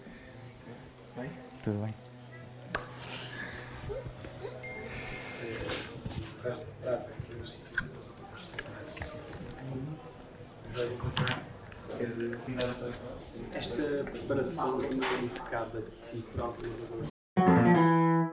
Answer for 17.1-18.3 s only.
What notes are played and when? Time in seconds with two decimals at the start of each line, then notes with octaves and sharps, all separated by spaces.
17.37 F#3
17.46 F2
17.56 A#2
17.65 F3
17.74 E3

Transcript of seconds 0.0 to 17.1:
Bem? Tudo bem. Esta preparação foi modificada de ti por alguma razão?